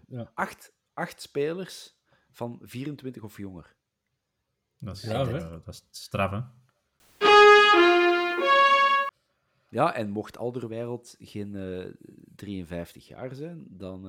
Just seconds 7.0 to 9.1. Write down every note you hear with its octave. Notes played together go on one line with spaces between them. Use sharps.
G#4
F4
C#5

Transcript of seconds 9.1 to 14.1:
Ja, en mocht Alderwereld geen eh 53 jaar zijn, dan...